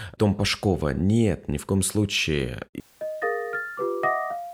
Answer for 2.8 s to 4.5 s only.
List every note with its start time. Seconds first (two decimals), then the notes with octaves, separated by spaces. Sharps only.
3.01 D#5
3.22 G#4 A#4 F5 D#6 A6 A#6
3.53 F6 A6
3.77 F4 G4 B4 D6
4.03 D#5 E5 F#5 D6 D#6 A#6
4.30 F5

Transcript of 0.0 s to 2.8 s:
дом Пашкова. Нет, ни в коем случае.